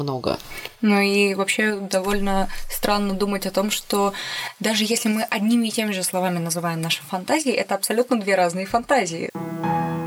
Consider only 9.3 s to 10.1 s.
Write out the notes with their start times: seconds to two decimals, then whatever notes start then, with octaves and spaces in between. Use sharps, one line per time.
9.35 E3
9.64 E2 G#5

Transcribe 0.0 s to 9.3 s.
много. Ну и вообще довольно странно думать о том, что даже если мы одними и теми же словами называем наши фантазии, это абсолютно две разные фантазии.